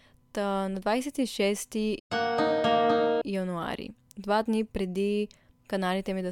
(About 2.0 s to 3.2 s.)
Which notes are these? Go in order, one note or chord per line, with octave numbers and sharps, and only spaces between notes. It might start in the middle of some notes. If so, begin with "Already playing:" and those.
A#3 F#5
D#4
A#3
D#4